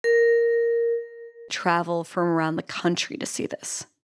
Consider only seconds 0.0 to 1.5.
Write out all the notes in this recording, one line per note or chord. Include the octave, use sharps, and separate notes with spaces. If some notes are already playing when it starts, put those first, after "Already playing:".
A#4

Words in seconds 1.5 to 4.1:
travel from around the country to see this?